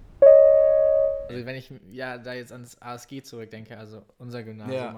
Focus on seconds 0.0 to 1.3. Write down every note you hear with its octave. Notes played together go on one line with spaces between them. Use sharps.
C#5 D#5